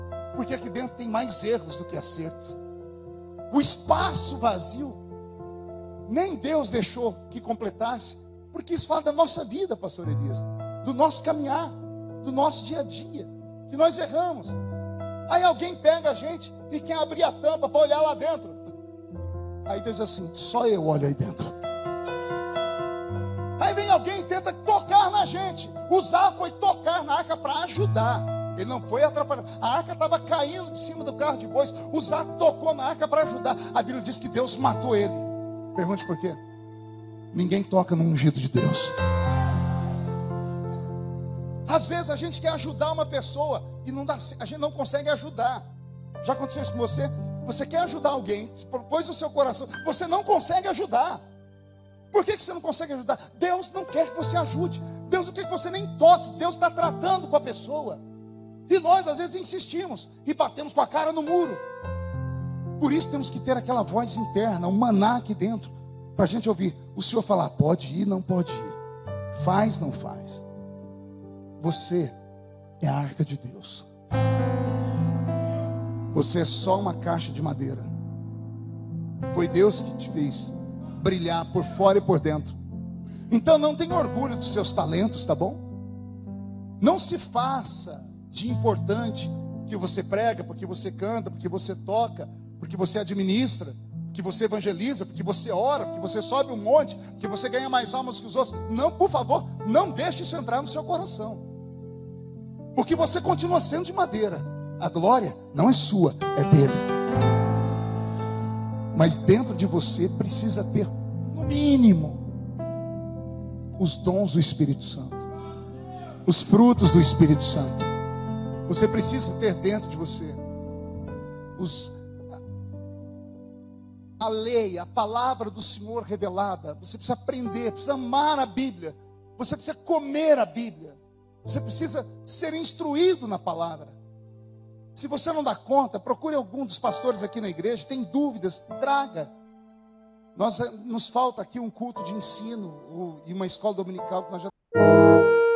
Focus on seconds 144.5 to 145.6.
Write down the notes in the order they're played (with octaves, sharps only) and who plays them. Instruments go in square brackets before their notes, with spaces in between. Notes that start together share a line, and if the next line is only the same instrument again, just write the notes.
[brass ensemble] G#2 E3 G#3 E4 [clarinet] A#4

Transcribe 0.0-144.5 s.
Porque aqui dentro tem mais erros do que acertos. O espaço vazio, nem Deus deixou que completasse. Porque isso fala da nossa vida, pastor Elias. Do nosso caminhar. Do nosso dia a dia. Que nós erramos. Aí alguém pega a gente e quer abrir a tampa para olhar lá dentro. Aí Deus diz assim: só eu olho aí dentro. Aí vem alguém e tenta tocar na gente. Usar foi tocar na arca para ajudar. Ele não foi atrapalhando. A arca estava caindo de cima do carro de bois. Usar tocou na arca para ajudar. A Bíblia diz que Deus matou ele. Pergunte por quê? Ninguém toca no ungido de Deus. Às vezes a gente quer ajudar uma pessoa e não dá, a gente não consegue ajudar. Já aconteceu isso com você? Você quer ajudar alguém, propôs no seu coração, você não consegue ajudar. Por que, que você não consegue ajudar? Deus não quer que você ajude. Deus não quer que você nem toque. Deus está tratando com a pessoa. E nós, às vezes, insistimos e batemos com a cara no muro. Por isso temos que ter aquela voz interna, um maná aqui dentro, para a gente ouvir o Senhor falar: pode ir, não pode ir, faz, não faz. Você é a arca de Deus. Você é só uma caixa de madeira. Foi Deus que te fez brilhar por fora e por dentro. Então não tenha orgulho dos seus talentos, tá bom? Não se faça de importante que você prega, porque você canta, porque você toca, porque você administra, porque você evangeliza, porque você ora, porque você sobe um monte, porque você ganha mais almas que os outros. Não, por favor, não deixe isso entrar no seu coração. Porque você continua sendo de madeira. A glória não é sua, é dele. Mas dentro de você precisa ter, no mínimo, os dons do Espírito Santo, os frutos do Espírito Santo. Você precisa ter dentro de você os, a lei, a palavra do Senhor revelada. Você precisa aprender, precisa amar a Bíblia. Você precisa comer a Bíblia. Você precisa ser instruído na palavra. Se você não dá conta, procure algum dos pastores aqui na igreja. Tem dúvidas, traga. Nós, nos falta aqui um culto de ensino e uma escola dominical que nós já